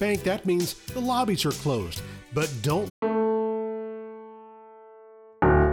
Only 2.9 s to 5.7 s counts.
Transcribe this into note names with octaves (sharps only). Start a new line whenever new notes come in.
A3
D1